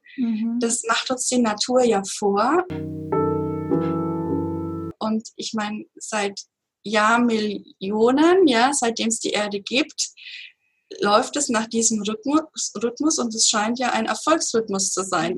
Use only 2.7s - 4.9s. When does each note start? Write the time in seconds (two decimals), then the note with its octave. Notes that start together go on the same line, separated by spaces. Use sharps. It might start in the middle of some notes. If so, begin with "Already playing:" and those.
Already playing: F#2 D#3
3.12 F#2 D#3 A4
3.69 F#2 E3
4.26 F#2 E3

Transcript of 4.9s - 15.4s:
Und ich meine, seit Jahrmillionen, ja, seitdem es die Erde gibt, läuft es nach diesem Rhythmus, Rhythmus und es scheint ja ein Erfolgsrhythmus zu sein.